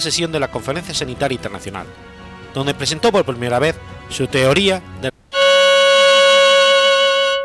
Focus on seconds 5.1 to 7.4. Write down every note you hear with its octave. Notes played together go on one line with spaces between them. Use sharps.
C#5 F#6